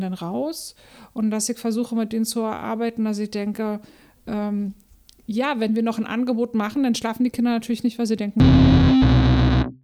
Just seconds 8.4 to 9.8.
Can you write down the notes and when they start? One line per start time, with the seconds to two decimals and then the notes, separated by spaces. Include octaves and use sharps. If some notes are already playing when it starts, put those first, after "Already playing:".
Already playing: F#1 E2 C3 C4
9.02 C2 B2